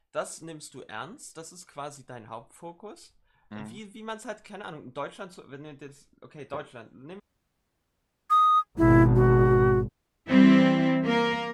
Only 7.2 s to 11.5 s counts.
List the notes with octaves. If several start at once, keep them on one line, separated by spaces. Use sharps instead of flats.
D#6
G#1 B2 E4
F#4
E3 G3 C4 E4
A#3 A#4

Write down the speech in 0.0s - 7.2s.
Das nimmst du ernst, das ist quasi dein Hauptfokus. Mhm. Wie, wie man es halt, keine Ahnung, in Deutschland, wenn wir das, okay, Deutschland, nehmen